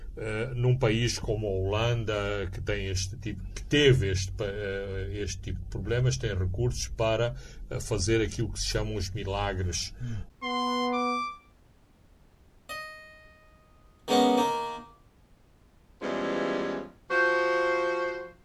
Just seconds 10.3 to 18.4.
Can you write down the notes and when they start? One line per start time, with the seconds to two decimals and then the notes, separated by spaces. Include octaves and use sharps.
10.43 B3 C6
10.94 D6
12.69 D#5
14.08 D#3 G#3 A#3 B3 C#4
14.38 D#3 A#3
16.02 E2 E3 F3 G3 G#3 C#4
17.10 F3 F#4 C5